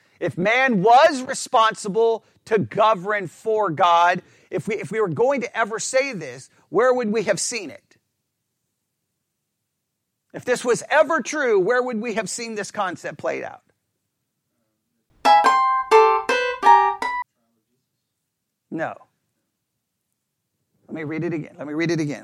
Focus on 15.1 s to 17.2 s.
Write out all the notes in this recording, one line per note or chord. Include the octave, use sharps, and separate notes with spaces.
E5 G#5 B5
G5 C6
G4 A4 C6
B4 C5
G4 G#5 A#5
B5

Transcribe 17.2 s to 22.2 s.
No. Let me read it again. Let me read it again.